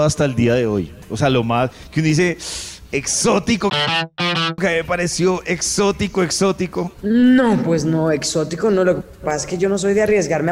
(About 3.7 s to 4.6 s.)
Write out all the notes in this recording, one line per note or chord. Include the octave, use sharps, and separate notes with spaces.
D3
E3
F3
E3